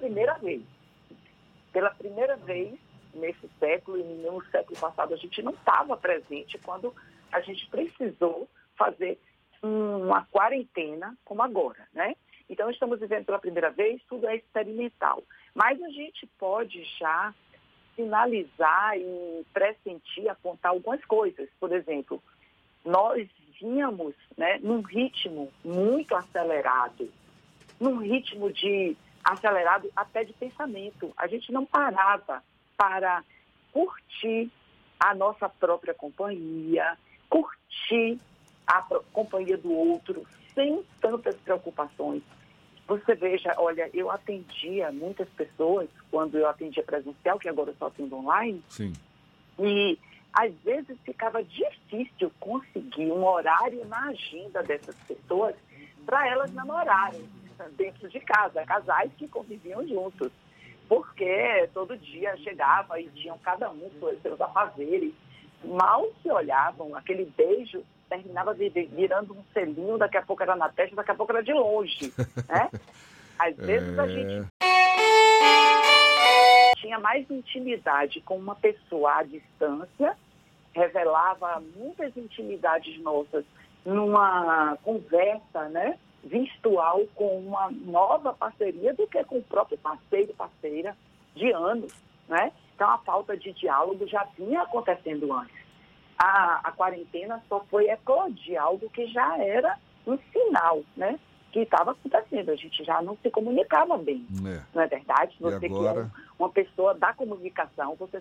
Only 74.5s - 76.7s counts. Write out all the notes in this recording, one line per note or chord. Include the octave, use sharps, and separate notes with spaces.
F#4
A4
D4 G#4
D5
B4 F#5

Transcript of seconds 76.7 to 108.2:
tinha mais intimidade com uma pessoa à distância, revelava muitas intimidades nossas numa conversa, né, virtual com uma nova parceria do que com o próprio parceiro, parceira de anos, né? Então a falta de diálogo já vinha acontecendo antes. A, a quarentena só foi eclodir algo que já era um sinal, né? Que estava acontecendo. A gente já não se comunicava bem. É. Não é verdade? Você que é agora? um- uma pessoa da comunicação, você